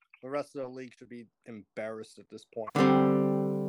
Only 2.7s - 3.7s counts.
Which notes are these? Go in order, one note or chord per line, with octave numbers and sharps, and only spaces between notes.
D3 G3 C4